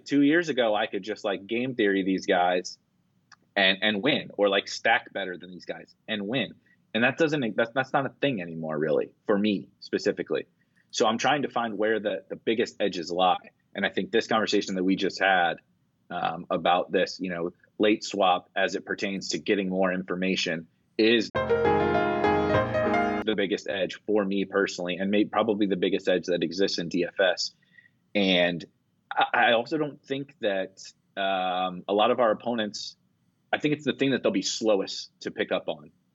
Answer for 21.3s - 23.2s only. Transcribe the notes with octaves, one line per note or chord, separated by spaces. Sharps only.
F1 C5
A#4
F2 D#3 G#3 G#4
F4
F1 F4
F2 D#3 G#3 G#4
D#5
A#1 C5
D#5
A#2 G#3 D#4
F5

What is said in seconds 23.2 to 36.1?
the biggest edge for me personally, and maybe probably the biggest edge that exists in DFS. And I also don't think that um, a lot of our opponents, I think it's the thing that they'll be slowest to pick up on,